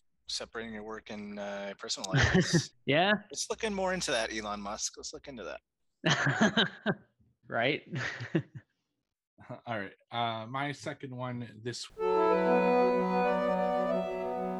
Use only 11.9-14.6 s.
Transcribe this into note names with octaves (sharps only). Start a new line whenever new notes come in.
F#3 A4
E4
F#3 B4
B3
B3
F#3
F#3
B3
F#3 D5
F#3
B3 D5
F#3
F#3 E5
F#3
B3
F#3